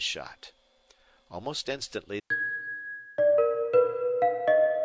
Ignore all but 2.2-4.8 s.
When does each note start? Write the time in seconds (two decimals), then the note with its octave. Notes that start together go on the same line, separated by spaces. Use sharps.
2.30 G#6
3.18 D5
3.38 A#4
3.73 B4
4.22 F5
4.48 D#5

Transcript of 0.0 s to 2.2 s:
shot. Almost instantly